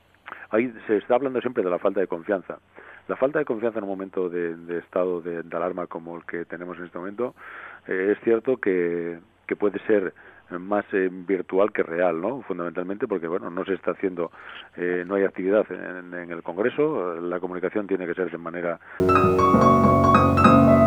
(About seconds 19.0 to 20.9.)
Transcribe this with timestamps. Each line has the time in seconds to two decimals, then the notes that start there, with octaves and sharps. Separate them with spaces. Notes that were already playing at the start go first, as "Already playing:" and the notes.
Already playing: F#2
19.09 E6
19.15 D#6
19.23 F#2
19.39 C#6
19.54 F#1
19.61 C#6
19.84 F#1 C#6
20.04 C#6
20.15 F#1 D#6
20.37 E6
20.44 F#1 D#6
20.68 E5